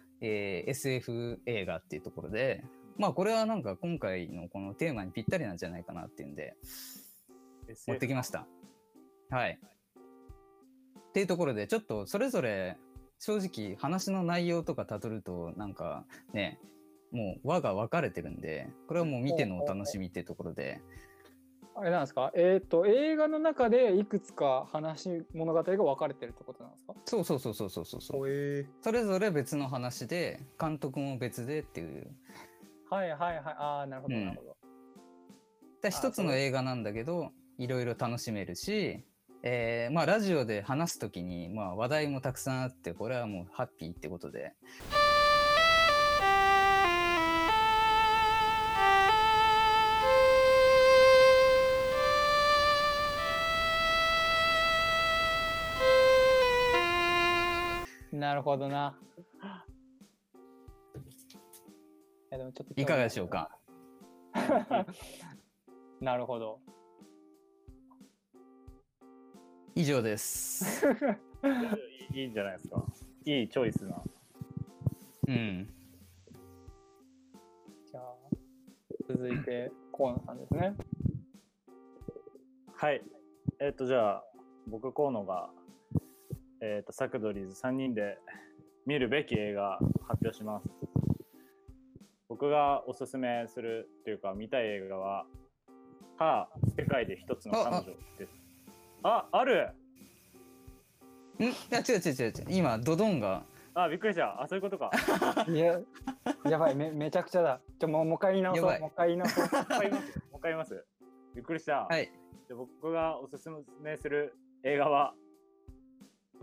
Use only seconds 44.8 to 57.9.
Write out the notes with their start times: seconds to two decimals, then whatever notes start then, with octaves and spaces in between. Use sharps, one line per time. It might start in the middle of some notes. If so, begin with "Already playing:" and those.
44.93 D5
45.57 E5
45.89 D5
46.21 G4
46.84 F4
47.17 E4
47.48 A4
48.77 G4
49.08 A4
50.03 C5
51.95 D5
53.22 E5
55.78 C5
56.42 B4
56.74 F4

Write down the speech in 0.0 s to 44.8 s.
えー SF 映画っていうところで、まあこれはなんか今回のこのテーマにぴったりなんじゃないかなっていうんで持ってきました。はい。っていうところでちょっとそれぞれ正直話の内容とかたどるとなんかねもう輪が分かれてるんでこれはもう見てのお楽しみっていうところで。あれなんですか？えっ、と映画の中でいくつか話物語が分かれてるってことなんですか？そうそうそうそうそうそうそう。え。それぞれ別の話で監督も別でっていう。はいはいはい。ああなるほどうん。なるほど、で一つの映画なんだけどいろいろ楽しめるし、えーまあラジオで話す時に、まあ、話題もたくさんあってこれはもうハッピーってことで